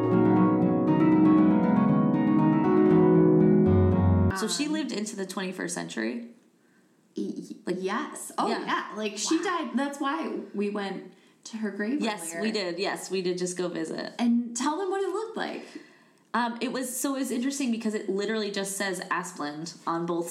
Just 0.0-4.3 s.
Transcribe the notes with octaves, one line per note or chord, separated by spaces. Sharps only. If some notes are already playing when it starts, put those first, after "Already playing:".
Already playing: A#2 C#4 D#4 F#4 G#4 A#4
F#3 A#3
B3
F#3 C#4
F#3
D#3 D#4
E4
G#3 E4
C#4
G#3 B3
A#3
G#3 B3
C#4
D#3 C#4
G#3 D#4
C#4
D#3 D#4
E4
G#3 F#4
D#4
E3 B3 C#4
E3
G#3
F#2
F#2 A#3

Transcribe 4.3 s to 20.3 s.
So she Um, lived into the 21st century. like yes. Oh Yeah. yeah. Like she died. That's why we went to her grave. Yes, earlier. we did. Yes, we did just go visit. And tell them what it looked like. Um, it was so it was interesting because it literally just says Asplund on both